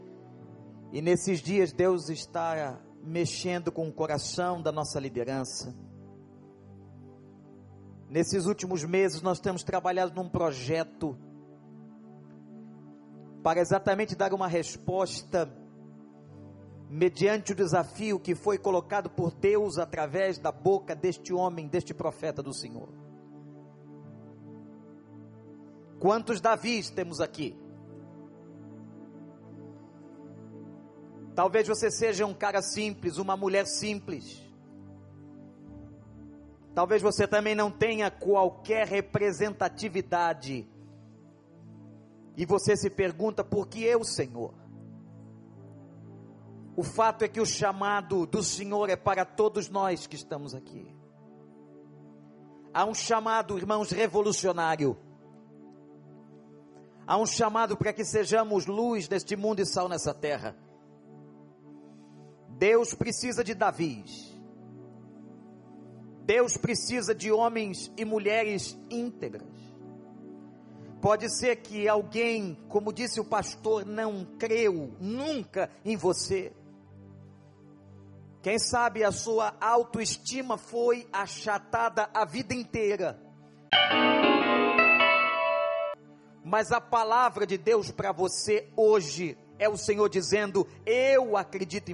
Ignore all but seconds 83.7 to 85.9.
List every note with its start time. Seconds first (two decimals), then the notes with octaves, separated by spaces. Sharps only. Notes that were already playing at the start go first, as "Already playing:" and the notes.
83.73 D5 F#5 G5
83.91 B3 C#4 D#4 A4 C#5
84.23 D4 F4 G#4
84.41 B3 F4 G#4 A#4 C5
84.78 E5
85.00 D5 E5 B5 C#6